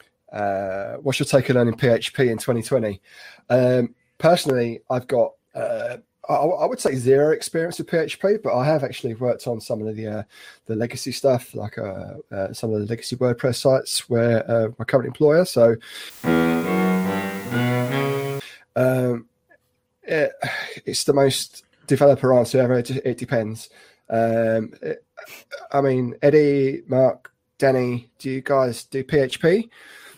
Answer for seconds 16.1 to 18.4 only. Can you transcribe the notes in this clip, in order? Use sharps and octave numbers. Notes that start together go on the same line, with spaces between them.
E2
F#2
G2
B2
C#3